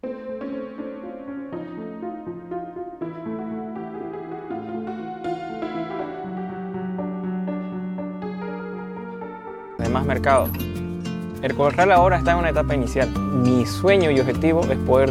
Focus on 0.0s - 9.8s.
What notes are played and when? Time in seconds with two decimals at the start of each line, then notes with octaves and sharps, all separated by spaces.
0.03 A3 C4
0.29 A3
0.41 C#4
0.53 A3
0.78 A3 D4
1.03 F4
1.27 C#4
1.52 F3 D#4
1.77 A3
2.02 F4
2.26 F3
2.51 F4
2.76 F4
3.01 E3 E4
3.26 A3
3.39 F#4
3.51 A3
3.75 E3 G4
3.94 G#4
4.00 E3
4.13 G#4
4.26 E3
4.31 F#4
4.50 A2 F4
4.69 F4
4.74 A3
4.87 F#4
4.99 E3
5.24 E3 F4
5.50 A3
5.62 E4
5.74 E3
5.90 G4
5.99 D4 F#4
6.24 F#3
6.37 G4
6.49 F#3
6.74 F#3
6.98 D4
7.23 F#3
7.47 D4
7.72 F#3
7.98 D4
8.22 F#3 G#4
8.41 A#4
8.47 D4
8.60 A#4
8.73 F#3
8.78 A#4
8.96 A#3 A#4
9.21 D4 A4
9.47 A#3 G4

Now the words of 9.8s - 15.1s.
demás mercados. El corral ahora está en una etapa inicial. Mi sueño y objetivo es poder